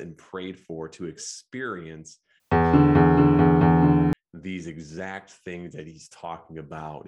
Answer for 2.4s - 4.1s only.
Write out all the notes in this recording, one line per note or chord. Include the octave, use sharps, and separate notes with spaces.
E2
D3
E2
D3
E2
E2
D3